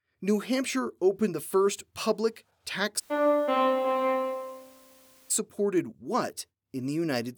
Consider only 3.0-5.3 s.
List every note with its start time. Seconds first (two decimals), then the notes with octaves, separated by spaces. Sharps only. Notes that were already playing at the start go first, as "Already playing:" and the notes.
3.10 D4
3.48 C4
3.85 C4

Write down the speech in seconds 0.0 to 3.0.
New Hampshire opened the first public tax